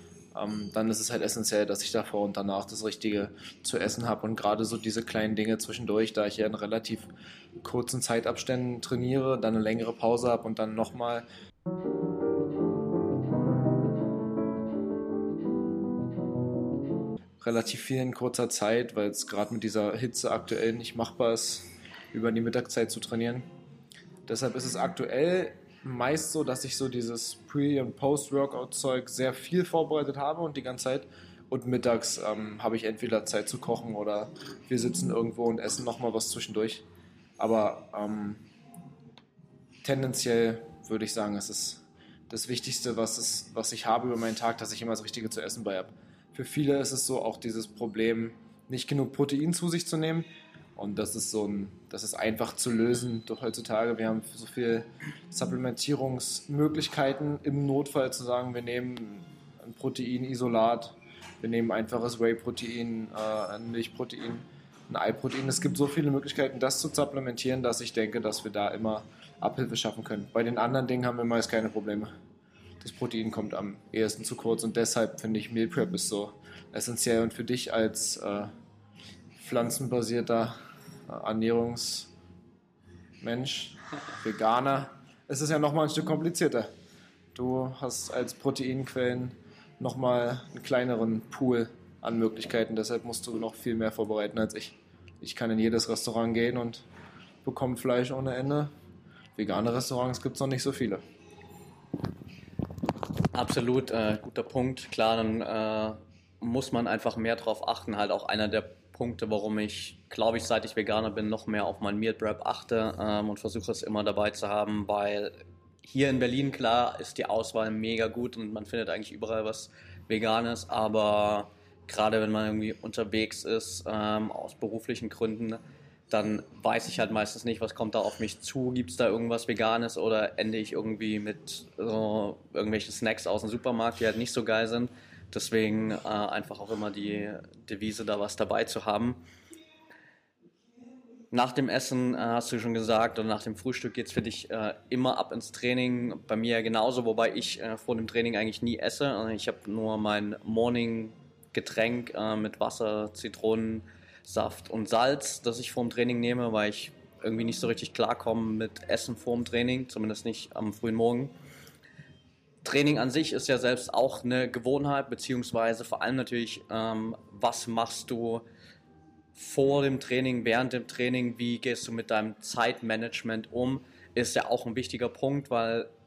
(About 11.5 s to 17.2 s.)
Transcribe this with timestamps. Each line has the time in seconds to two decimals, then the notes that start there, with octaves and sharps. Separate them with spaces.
11.66 F#3
11.84 A#3 D4 G4 A#4
12.02 F#3
12.20 A#3 D4 G4 A#4
12.38 D3
12.56 F3 A3 D4 G4
12.74 D3
12.92 F3 A3 D4 G4
13.10 C3
13.28 D#3 G3 B3 D#4
13.46 C3
13.64 D#3 G3 B3 D#4
13.83 A3
14.00 C#4 E4 A4
14.19 A3
14.36 C#4 E4 A4
14.55 A3
14.72 D4 G4
14.90 A3
15.08 D4 G4
15.26 E3
15.44 G3 B3
15.63 E3
15.81 G3 B3
15.99 B2
16.17 F#3 B3 D#4
16.35 B2
16.53 F#3 B3 D#4
16.71 C#3
16.89 F3 A3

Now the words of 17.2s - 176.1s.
relativ viel in kurzer Zeit, weil es gerade mit dieser Hitze aktuell nicht machbar ist, über die Mittagszeit zu trainieren. Deshalb ist es aktuell meist so, dass ich so dieses Pre- und Post-Workout-Zeug sehr viel vorbereitet habe und die ganze Zeit. Und mittags ähm, habe ich entweder Zeit zu kochen oder wir sitzen irgendwo und essen nochmal was zwischendurch. Aber ähm, tendenziell würde ich sagen, es ist das Wichtigste, was, es, was ich habe über meinen Tag, dass ich immer das Richtige zu essen bei habe. Für viele ist es so auch dieses Problem, nicht genug Protein zu sich zu nehmen. Und das ist so ein, das ist einfach zu lösen durch heutzutage. Wir haben so viele Supplementierungsmöglichkeiten im Notfall zu sagen, wir nehmen ein Proteinisolat, wir nehmen einfaches Whey-Protein, äh, ein Milchprotein, ein Ei-Protein. Es gibt so viele Möglichkeiten, das zu supplementieren, dass ich denke, dass wir da immer Abhilfe schaffen können. Bei den anderen Dingen haben wir meist keine Probleme. Das Protein kommt am ehesten zu kurz und deshalb finde ich Meal Prep ist so essentiell und für dich als äh, pflanzenbasierter Ernährungsmensch, Veganer, es ist ja nochmal ein Stück komplizierter. Du hast als Proteinquellen nochmal einen kleineren Pool an Möglichkeiten, deshalb musst du noch viel mehr vorbereiten als ich. Ich kann in jedes Restaurant gehen und bekomme Fleisch ohne Ende. Vegane Restaurants gibt es noch nicht so viele. Absolut, äh, guter Punkt. Klar, dann äh, muss man einfach mehr darauf achten. Halt auch einer der Punkte, warum ich, glaube ich, seit ich Veganer bin, noch mehr auf mein Meal Prep achte ähm, und versuche es immer dabei zu haben, weil hier in Berlin, klar, ist die Auswahl mega gut und man findet eigentlich überall was Veganes, aber gerade wenn man irgendwie unterwegs ist, ähm, aus beruflichen Gründen, dann weiß ich halt meistens nicht, was kommt da auf mich zu. Gibt es da irgendwas Veganes oder ende ich irgendwie mit so irgendwelchen Snacks aus dem Supermarkt, die halt nicht so geil sind. Deswegen äh, einfach auch immer die Devise, da was dabei zu haben. Nach dem Essen äh, hast du schon gesagt, oder nach dem Frühstück geht's für dich äh, immer ab ins Training. Bei mir genauso, wobei ich äh, vor dem Training eigentlich nie esse. Also ich habe nur mein Morning-Getränk äh, mit Wasser, Zitronensaft und Salz, das ich vor dem Training nehme, weil ich irgendwie nicht so richtig klarkomme mit Essen vor dem Training, zumindest nicht am frühen Morgen. Training an sich ist ja selbst auch eine Gewohnheit, beziehungsweise vor allem natürlich, ähm, was machst du vor dem Training, während dem Training, wie gehst du mit deinem Zeitmanagement um, ist ja auch ein wichtiger Punkt, weil